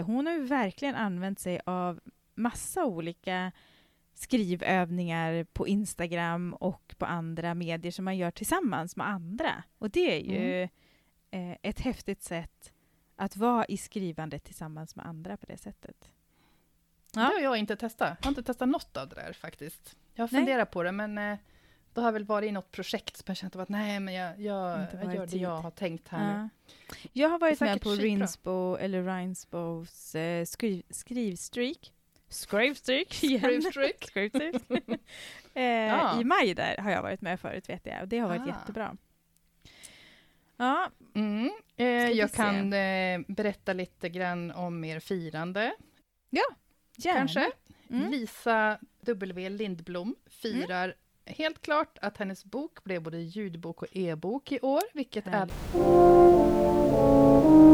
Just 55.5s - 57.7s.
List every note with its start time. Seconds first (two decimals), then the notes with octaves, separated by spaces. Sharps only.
55.74 D3 G3 C4 F4
56.29 F3 A3 D4
56.84 C#3 F3 A3 C#4
57.39 D3 G3 B3 D#4